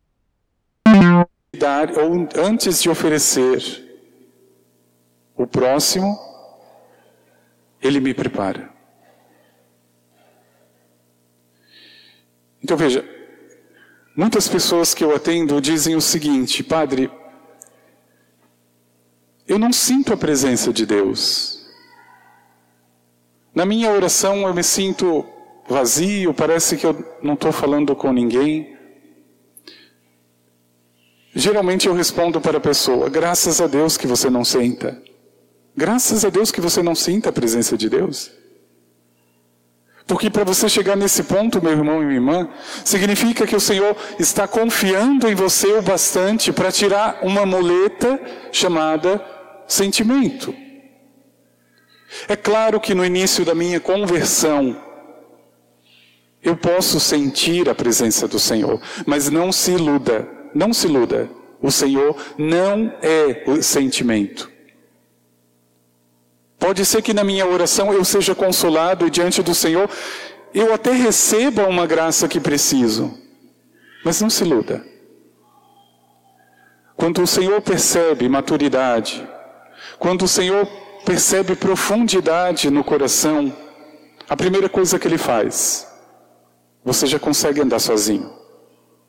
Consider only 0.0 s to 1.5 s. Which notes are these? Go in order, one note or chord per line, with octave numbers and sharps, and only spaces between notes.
A3
G3
F3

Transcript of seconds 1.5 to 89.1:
dar, ou antes de oferecer o próximo, ele me prepara. Então veja, Muitas pessoas que eu atendo dizem o seguinte, padre, eu não sinto a presença de Deus. Na minha oração eu me sinto vazio, parece que eu não estou falando com ninguém. Geralmente eu respondo para a pessoa: graças a Deus que você não senta. Graças a Deus que você não sinta a presença de Deus. Porque para você chegar nesse ponto, meu irmão e minha irmã, significa que o Senhor está confiando em você o bastante para tirar uma muleta chamada sentimento. É claro que no início da minha conversão, eu posso sentir a presença do Senhor, mas não se iluda, não se iluda. O Senhor não é o sentimento. Pode ser que na minha oração eu seja consolado e diante do Senhor eu até receba uma graça que preciso. Mas não se iluda. Quando o Senhor percebe maturidade, quando o Senhor percebe profundidade no coração, a primeira coisa que Ele faz, você já consegue andar sozinho.